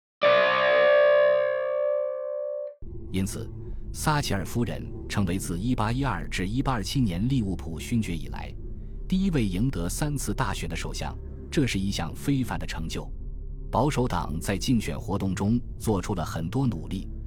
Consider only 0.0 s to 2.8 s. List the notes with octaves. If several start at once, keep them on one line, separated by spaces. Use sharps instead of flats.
C5 D5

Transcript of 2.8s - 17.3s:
因此。撒切尔夫人成为自1812至1827年利物浦勋爵以来，第一位赢得三次大选的首相，这是一项非凡的成就。保守党在竞选活动中做出了很多努力，